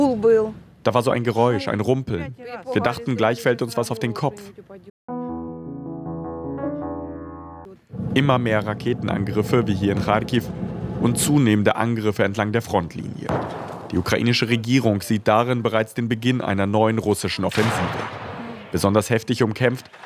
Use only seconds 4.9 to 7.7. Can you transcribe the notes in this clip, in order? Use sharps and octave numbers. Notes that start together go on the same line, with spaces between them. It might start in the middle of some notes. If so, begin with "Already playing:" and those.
E3 B3
E2
E2
C#3
E3
E2
E2
C#3
C#4
E3 D4
E2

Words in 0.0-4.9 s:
Da war so ein Geräusch, ein Rumpeln. Wir dachten, gleich fällt uns was auf den Kopf.